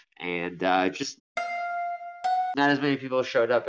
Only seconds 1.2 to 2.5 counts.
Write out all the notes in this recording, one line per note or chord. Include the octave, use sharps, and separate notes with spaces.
F5
F#5